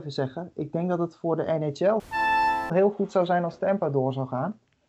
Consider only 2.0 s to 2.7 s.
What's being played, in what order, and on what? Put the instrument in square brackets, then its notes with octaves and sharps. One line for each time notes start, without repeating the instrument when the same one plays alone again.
[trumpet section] A3 C4 E4 A5